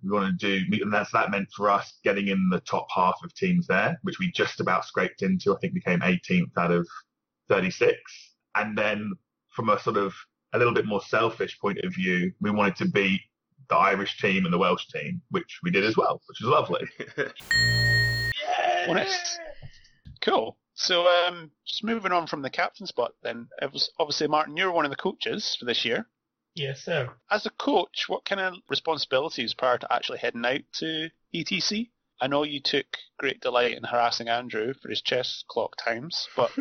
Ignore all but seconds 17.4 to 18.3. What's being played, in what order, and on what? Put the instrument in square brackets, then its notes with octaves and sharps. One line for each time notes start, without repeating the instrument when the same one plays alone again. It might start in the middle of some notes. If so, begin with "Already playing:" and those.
[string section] A#1 [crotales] A#6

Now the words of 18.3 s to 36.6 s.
Honest. Cool. So, um, just moving on from the captain spot, then, it was obviously Martin, you're one of the coaches for this year. Yes, sir. As a coach, what kind of responsibilities prior to actually heading out to ETC? I know you took great delight in harassing Andrew for his chess clock times, but